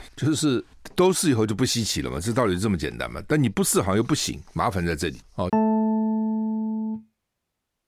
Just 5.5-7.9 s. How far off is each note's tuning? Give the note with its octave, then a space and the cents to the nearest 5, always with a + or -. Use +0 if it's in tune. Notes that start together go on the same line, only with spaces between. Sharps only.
A3 -10 A5 +0